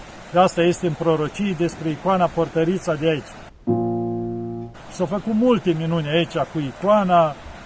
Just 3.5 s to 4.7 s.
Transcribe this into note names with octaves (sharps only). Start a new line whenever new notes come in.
A#2 F3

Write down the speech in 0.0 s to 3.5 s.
De asta este în prorocii despre icoana portărița de aici.